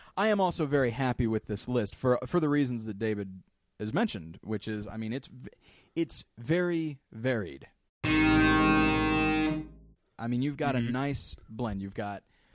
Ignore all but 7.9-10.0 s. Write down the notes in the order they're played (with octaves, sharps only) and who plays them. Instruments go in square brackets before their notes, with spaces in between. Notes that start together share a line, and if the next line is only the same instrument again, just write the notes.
[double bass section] A1 C3 G#3 [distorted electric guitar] D#3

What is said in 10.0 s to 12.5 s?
I mean, you've got a nice blend. You've got